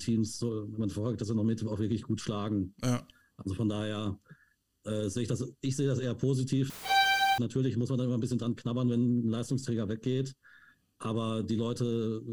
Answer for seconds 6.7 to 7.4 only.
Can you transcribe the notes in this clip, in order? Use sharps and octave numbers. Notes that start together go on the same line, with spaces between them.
G5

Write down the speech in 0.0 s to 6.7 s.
Teams, so, wenn man verfolgt, dass sie noch mit auch wirklich gut schlagen. Ja. Also von daher äh, sehe ich das, ich sehe das eher positiv.